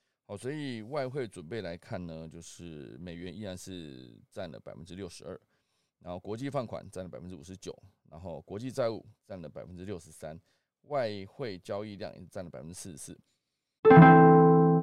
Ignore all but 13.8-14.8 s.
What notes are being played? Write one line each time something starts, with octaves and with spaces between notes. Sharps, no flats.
A4
C4
E3
C4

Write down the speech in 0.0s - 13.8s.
好，所以外汇准备来看呢，就是美元依然是占了百分之六十二，然后国际放款占了百分之五十九，然后国际债务占了百分之六十三，外汇交易量也占了百分之四十四。